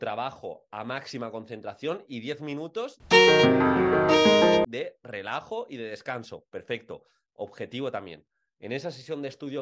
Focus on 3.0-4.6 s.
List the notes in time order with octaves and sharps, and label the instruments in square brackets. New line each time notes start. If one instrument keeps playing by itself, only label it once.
[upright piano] F#3 [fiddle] A#4
[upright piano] D#3
C3
F2
F#3
D#3
[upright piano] D#4 [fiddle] A#4
[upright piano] G#3
F3